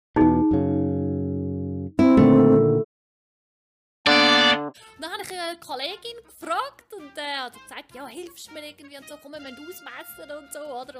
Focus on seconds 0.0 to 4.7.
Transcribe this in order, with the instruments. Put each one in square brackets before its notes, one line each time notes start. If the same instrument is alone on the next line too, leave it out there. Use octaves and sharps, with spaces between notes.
[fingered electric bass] E2 B2 [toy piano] D#4 G#4
[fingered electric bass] F#2 C#3
[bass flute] C4 [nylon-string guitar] E4
[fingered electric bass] A#2 D3 D#3 [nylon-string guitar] A3
[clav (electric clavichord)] D3 [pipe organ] A#3 B3 D4 [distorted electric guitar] D5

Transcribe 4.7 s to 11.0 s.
Und dann habe ich eine Kollegin gefragt und äh, hat gesagt, ja, hilfst mir irgendwie und so, komm, wir müssen ausmessen und so, oder?